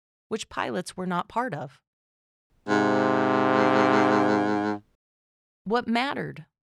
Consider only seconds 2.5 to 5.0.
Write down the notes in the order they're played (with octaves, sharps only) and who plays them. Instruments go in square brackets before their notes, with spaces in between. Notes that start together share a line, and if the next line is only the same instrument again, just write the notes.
[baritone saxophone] G#2 [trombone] C3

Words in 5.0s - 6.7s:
What mattered